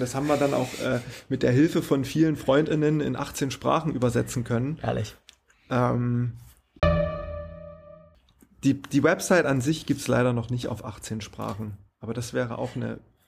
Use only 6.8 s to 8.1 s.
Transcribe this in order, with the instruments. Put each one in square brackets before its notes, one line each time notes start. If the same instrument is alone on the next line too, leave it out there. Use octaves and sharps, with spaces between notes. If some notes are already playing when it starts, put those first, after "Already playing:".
[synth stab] G1 E2 D5 D#5